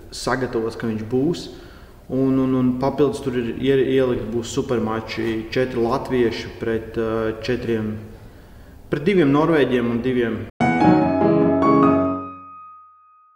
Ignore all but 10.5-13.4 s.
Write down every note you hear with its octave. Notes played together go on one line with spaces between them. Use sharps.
E2 F#5
D#3 F#3 G#5
F#2
C#3 E3 G#3
F#2
C#3 E3 G#3 C#6
F#2 D#6